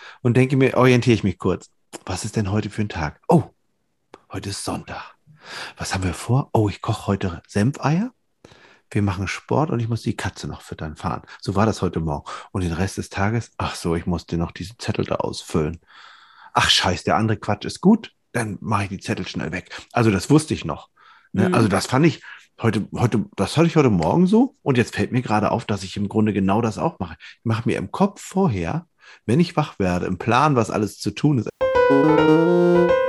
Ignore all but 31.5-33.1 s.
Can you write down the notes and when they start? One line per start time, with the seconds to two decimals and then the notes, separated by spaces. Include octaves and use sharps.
31.61 C5
31.75 B4
31.90 C#3
32.03 D#3
32.08 A4
32.17 D#3 A#4
32.28 D#3
32.36 E3
32.46 F3
32.75 B4
32.89 C5